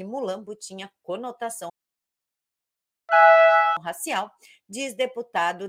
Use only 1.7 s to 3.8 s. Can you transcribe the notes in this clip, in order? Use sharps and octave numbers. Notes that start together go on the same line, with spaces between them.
E5 G#5 F#6